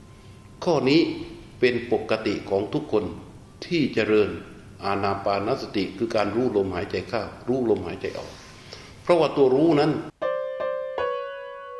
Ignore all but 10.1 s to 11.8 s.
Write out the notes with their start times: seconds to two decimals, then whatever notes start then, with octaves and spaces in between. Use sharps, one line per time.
10.22 C5 D5
10.60 C5 D5
10.98 B4 C#5